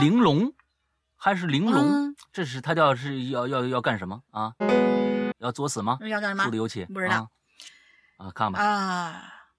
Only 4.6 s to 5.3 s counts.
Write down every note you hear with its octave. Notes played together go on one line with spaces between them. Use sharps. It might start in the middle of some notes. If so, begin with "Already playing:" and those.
Already playing: F#3 G#3
B3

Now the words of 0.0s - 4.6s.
玲珑还是玲珑？这是他叫是要要要干什么啊？